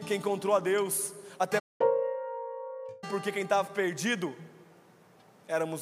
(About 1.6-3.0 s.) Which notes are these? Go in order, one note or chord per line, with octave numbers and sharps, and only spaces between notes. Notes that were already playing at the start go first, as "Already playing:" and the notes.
A#4 C5 C#5 A#5